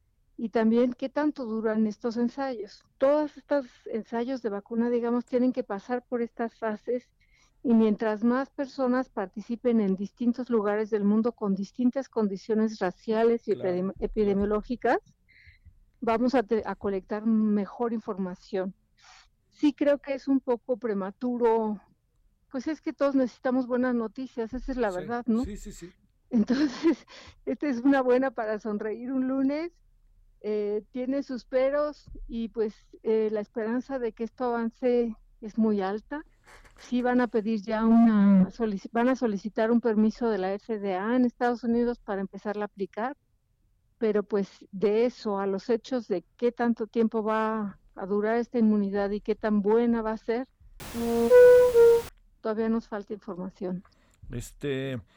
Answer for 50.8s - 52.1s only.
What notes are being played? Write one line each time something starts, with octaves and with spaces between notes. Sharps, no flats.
A#3
B4
A#4